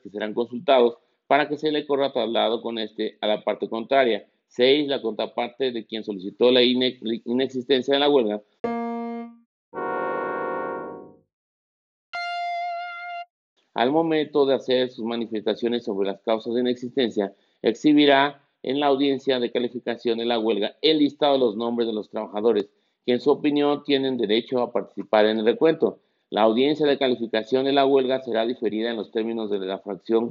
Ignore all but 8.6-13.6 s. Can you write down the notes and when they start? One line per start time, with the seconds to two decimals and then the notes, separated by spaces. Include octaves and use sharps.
8.64 A#3
9.74 G#1 E2 G2 F#4 A#4 C5
12.15 F5